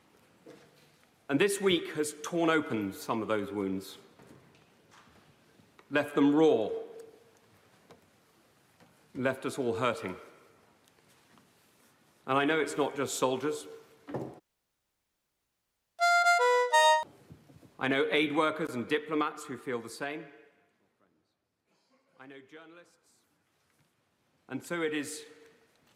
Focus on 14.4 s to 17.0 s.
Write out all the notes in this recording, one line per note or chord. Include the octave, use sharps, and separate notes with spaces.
F5
F5
B4
D#5 A#5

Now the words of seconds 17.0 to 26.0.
I know aid workers and diplomats who feel the same. I know journalists. And so it is